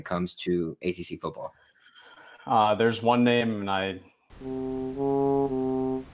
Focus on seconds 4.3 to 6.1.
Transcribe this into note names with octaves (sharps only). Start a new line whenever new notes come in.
C3
C#3
C3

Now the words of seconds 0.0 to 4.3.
comes to ACC football? Uh, there's one name, and I